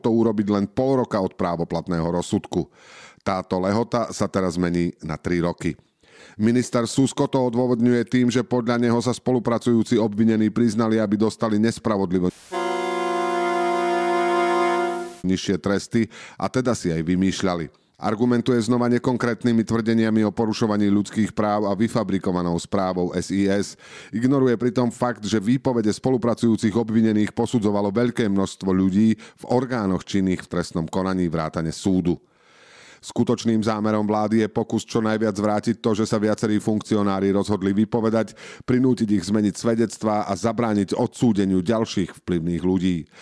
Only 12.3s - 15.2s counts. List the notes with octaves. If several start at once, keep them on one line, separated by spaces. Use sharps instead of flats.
F#3 B3 F4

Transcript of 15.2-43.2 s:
nižšie tresty a teda si aj vymýšľali. Argumentuje znova nekonkrétnymi tvrdeniami o porušovaní ľudských práv a vyfabrikovanou správou SIS. Ignoruje pritom fakt, že výpovede spolupracujúcich obvinených posudzovalo veľké množstvo ľudí v orgánoch činných v trestnom konaní vrátane súdu. Skutočným zámerom vlády je pokus čo najviac vrátiť to, že sa viacerí funkcionári rozhodli vypovedať, prinútiť ich zmeniť svedectvá a zabrániť odsúdeniu ďalších vplyvných ľudí.